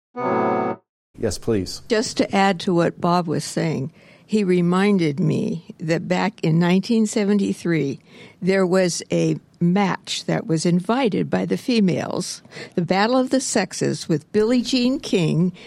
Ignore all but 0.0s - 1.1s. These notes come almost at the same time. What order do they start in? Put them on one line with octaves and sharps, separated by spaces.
B3 C3 F#3 A2